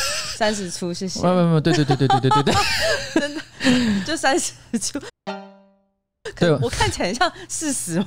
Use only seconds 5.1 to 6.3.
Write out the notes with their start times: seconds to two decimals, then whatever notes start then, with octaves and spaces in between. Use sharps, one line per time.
5.27 G3 D#5 A5 F6